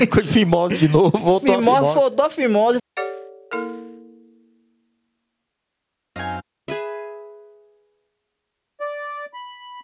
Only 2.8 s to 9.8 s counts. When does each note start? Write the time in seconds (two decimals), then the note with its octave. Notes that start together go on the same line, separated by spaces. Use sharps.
2.97 G4 A4 C#5 D5 F#5
3.51 A#3 E4 A4 A#4
6.16 F#2 C4 D#4 F5 G#5
6.68 G#4 B4 E5
8.80 D5
9.34 B5